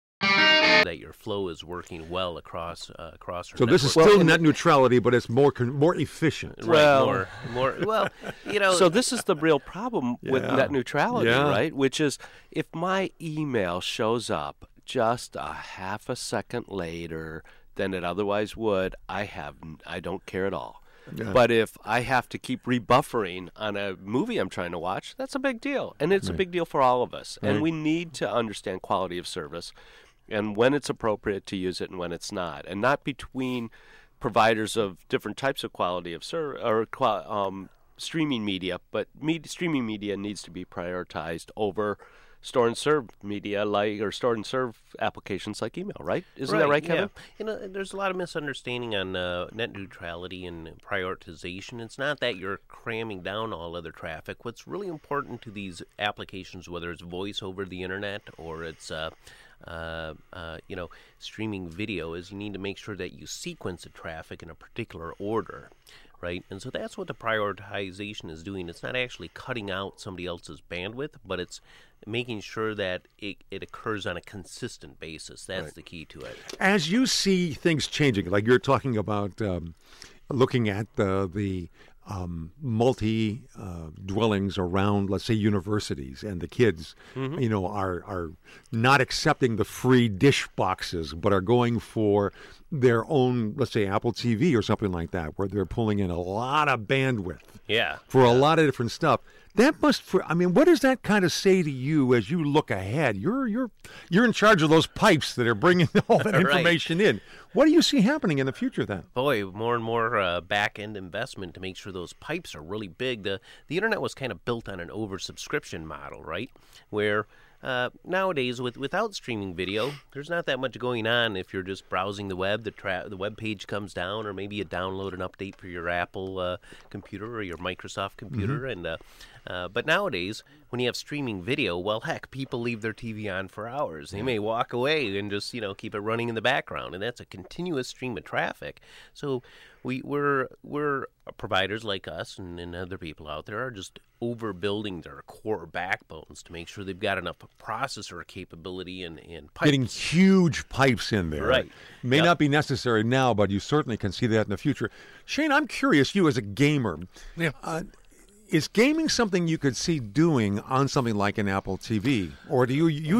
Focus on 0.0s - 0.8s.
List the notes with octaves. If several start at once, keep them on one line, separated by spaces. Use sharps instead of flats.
G3
D#4
A4 D#5